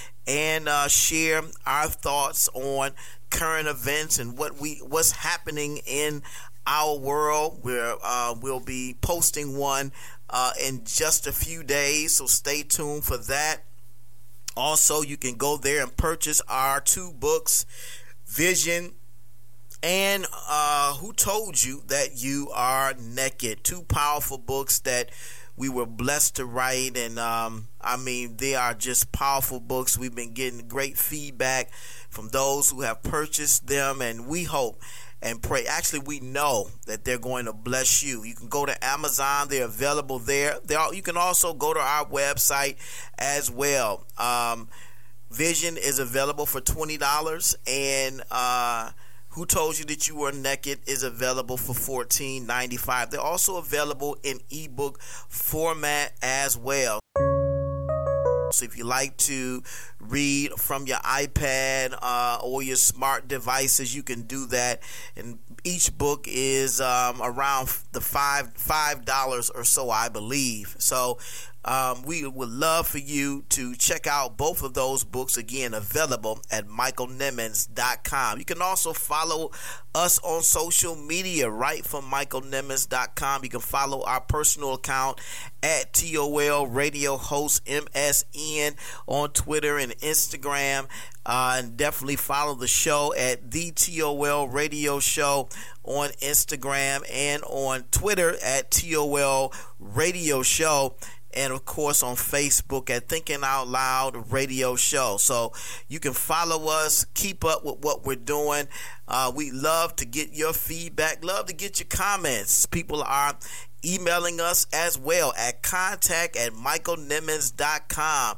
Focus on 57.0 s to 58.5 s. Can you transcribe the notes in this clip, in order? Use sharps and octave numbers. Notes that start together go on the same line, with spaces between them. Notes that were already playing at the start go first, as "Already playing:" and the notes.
D#2 C#3 C#5
D#5
C#5
B4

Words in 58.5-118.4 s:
So if you like to read from your iPad uh, or your smart devices, you can do that. And each book is um, around the five five dollars or so, I believe. So um, we would love for you to check out both of those books again available at michaelnimmons.com. You can also follow us on social media right from michaelnimmons.com. You can follow our personal account at TOL Radio Host MSN on Twitter and Instagram. Uh, and definitely follow the show at the TOL Radio Show on Instagram and on Twitter at TOL Radio Show and of course on Facebook at Thinking Out Loud Radio Show. So you can follow us, keep up with what we're doing. Uh, we love to get your feedback, love to get your comments. People are emailing us as well at contact at michaelnimmons.com.